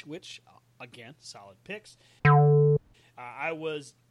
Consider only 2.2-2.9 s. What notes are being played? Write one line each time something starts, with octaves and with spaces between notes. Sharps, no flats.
D3